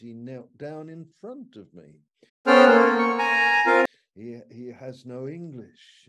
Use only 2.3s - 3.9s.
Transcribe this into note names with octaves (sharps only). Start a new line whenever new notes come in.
B3 C#4 A4 C5 G5 F6
A#3
C#6
G#5 A#5
C4 F4 A#4 F5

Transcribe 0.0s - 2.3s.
He knelt down in front of me